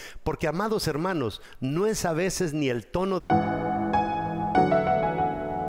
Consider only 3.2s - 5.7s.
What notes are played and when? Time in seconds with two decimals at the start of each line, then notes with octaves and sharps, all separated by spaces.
3.30 A1 G#2 E3 F#5
3.93 G#5
4.55 E2 D3 F#3 A3 D4 F#5
4.71 E5
4.87 F#5
5.03 G#5
5.18 F#5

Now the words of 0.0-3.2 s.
Porque amados hermanos, no es a veces ni el tono